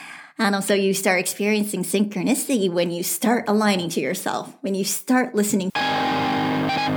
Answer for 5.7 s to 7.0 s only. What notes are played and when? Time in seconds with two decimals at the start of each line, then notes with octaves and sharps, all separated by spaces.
5.76 D#3 G3 C4 G#5
6.69 G5
6.78 G#5